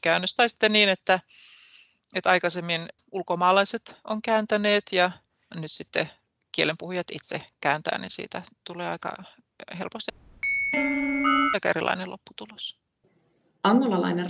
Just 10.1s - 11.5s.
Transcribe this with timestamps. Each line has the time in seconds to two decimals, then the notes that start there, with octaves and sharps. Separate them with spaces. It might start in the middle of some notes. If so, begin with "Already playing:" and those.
10.43 C#7
10.74 C#4 D4 C7
11.24 D#6 E6 F#6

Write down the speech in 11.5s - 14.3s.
aika erilainen lopputulos. Angolalainen